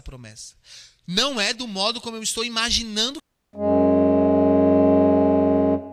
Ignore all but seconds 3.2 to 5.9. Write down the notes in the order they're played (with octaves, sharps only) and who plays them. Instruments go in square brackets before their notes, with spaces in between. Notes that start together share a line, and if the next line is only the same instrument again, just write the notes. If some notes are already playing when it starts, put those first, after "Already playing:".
[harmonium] F#2 G#3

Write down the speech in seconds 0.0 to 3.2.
promessa. Não é do modo como eu estou imaginando